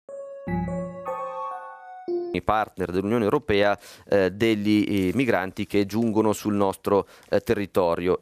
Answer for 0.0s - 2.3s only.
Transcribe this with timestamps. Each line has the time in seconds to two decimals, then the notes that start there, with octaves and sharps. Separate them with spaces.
0.09 C#5
0.47 B1 G2 F3 G#5 B6
0.68 C#5
1.06 C5 G5 A5 C#6 D#6
1.51 F#5
2.08 F4